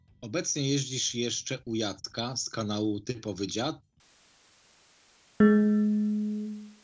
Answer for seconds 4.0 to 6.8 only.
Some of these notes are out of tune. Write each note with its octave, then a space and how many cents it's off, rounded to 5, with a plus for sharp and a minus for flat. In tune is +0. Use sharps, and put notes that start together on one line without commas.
G#3 +25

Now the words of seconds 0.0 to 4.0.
Obecnie jeździsz jeszcze u Jacka z kanału Typowy Dziad.